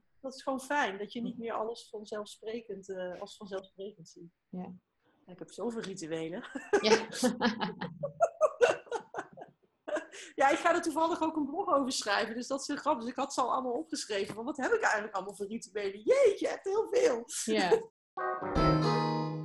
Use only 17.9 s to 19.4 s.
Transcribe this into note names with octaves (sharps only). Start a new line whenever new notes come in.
F#4 C5 D#5
G2 F#3 G3
C3 D#3 F#3 C4 E4 A4
D#2 A#3 D#4 F4 G#4 B4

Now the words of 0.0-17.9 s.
dat is gewoon fijn. Dat je niet meer alles vanzelfsprekend, als vanzelfsprekend ziet. Ja. Ik heb zoveel rituelen. Ja. ja, ik ga er toevallig ook een blog over schrijven. Dus dat is heel grappig. Dus ik had ze al allemaal opgeschreven. Van wat heb ik eigenlijk allemaal voor rituelen? Jeetje, je hebt heel veel. Ja,